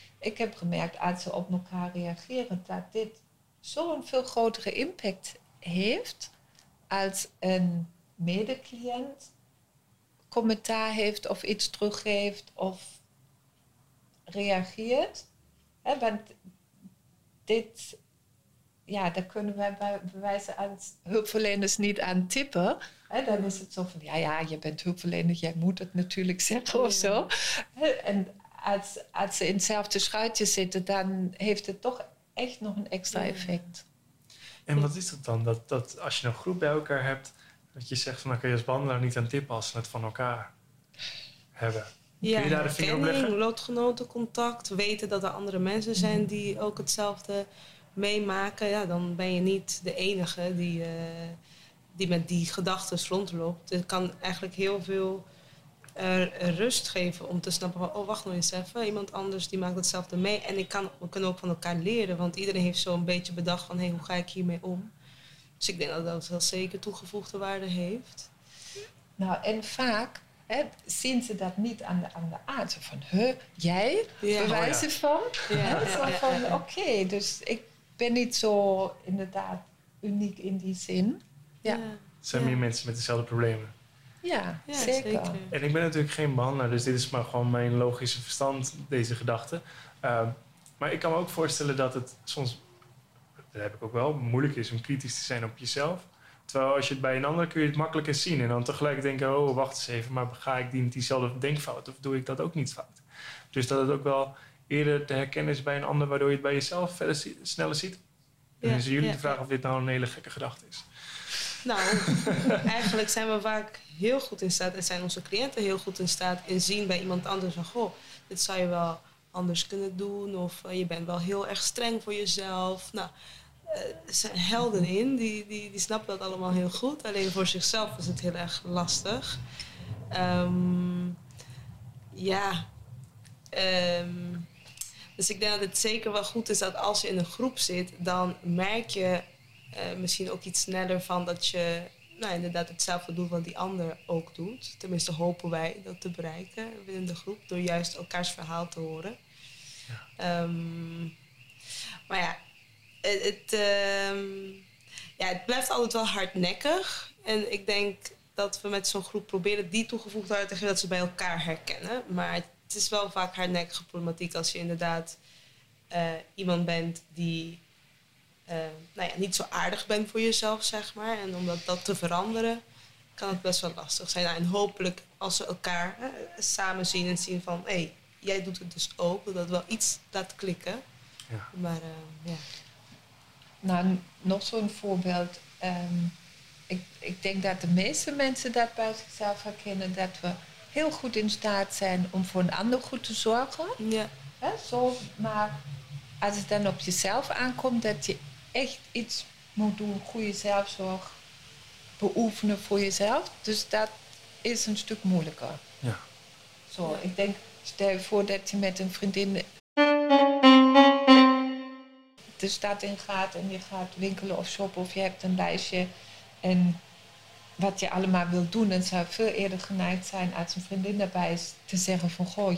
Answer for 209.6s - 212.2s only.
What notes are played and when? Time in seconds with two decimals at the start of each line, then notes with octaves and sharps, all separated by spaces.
209.77 D4
210.10 C#4
210.43 C4
210.75 C#4
211.07 C4